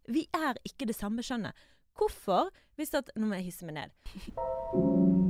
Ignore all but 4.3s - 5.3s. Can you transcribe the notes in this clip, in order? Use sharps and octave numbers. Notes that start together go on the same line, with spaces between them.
C5 E5 A#5
E3 F#3 G#3 C#4 F4 F#4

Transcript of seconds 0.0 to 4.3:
Vi er ikke det samme kjønnet. Hvorfor? Hvis at Nå må jeg hisse meg ned.